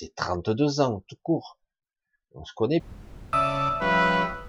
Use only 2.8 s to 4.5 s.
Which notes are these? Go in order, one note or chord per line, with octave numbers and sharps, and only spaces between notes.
C#3 D5 E5 A5 D#6 E6
F3 G3 C#4 B4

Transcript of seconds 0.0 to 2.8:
c'est 32 ans, tout court. On se connaît